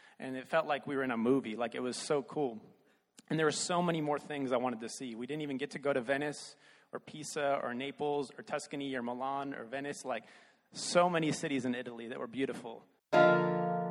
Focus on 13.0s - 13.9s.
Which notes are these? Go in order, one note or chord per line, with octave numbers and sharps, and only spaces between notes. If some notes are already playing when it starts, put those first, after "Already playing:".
D3 F3 A#3 F4 A#4 D#5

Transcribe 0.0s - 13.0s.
and it felt like we were in a movie. Like it was so cool. And there were so many more things I wanted to see. We didn't even get to go to Venice or Pisa or Naples or Tuscany or Milan or Venice. Like so many cities in Italy that were beautiful.